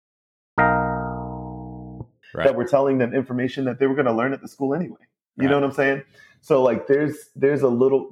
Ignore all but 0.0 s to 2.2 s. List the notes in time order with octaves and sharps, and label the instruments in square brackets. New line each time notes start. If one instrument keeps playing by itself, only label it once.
[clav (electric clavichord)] B1 A#4 D#5 F5 G5 A#5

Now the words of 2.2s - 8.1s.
right. that were telling them information that they were going to learn at the school anyway. You right. know what I'm saying? So like there's there's a little